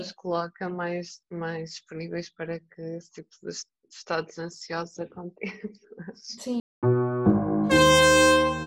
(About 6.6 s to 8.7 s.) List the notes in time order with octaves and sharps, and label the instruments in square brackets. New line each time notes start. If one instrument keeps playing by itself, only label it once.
[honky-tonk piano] B2
G#1
[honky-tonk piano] D#2 [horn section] C5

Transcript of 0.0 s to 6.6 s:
nos coloca mais, mais disponíveis para que esse tipo de estados ansiosos aconteçam. Sim.